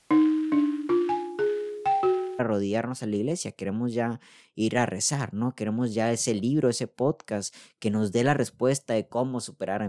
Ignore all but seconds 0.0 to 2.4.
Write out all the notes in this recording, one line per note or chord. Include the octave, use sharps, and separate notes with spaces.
D#4
D4
F4
G#5
G#4
G5
F#4